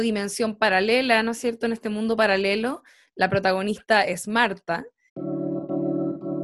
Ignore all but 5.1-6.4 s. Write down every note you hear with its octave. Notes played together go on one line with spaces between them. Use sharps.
D3 F#3 C#4 E4
D3 F#3 C#4 E4
D3 F#3 C#4 E4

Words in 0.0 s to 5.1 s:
dimensión paralela, ¿no es cierto? En este mundo paralelo, la protagonista es Marta